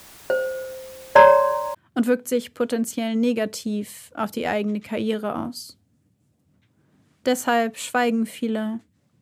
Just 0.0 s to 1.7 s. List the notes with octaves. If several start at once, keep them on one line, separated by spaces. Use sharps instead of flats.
C5
C#5 D5 A#5 C6